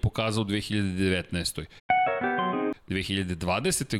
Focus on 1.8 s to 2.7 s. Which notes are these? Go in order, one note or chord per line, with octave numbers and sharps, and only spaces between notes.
F#5
A#4 C#5 E5
B3 G4
F#3 C6
C4 D#4 G#4